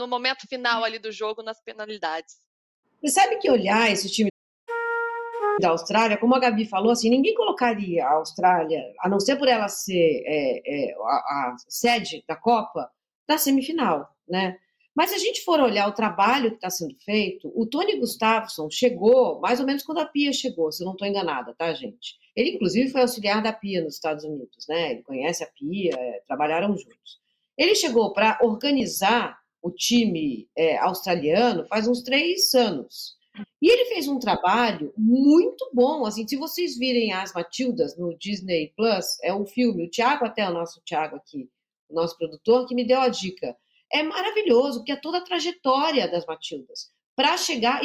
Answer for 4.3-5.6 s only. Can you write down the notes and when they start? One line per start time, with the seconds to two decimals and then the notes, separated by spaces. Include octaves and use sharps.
4.68 A#4
5.33 A#4
5.41 G#4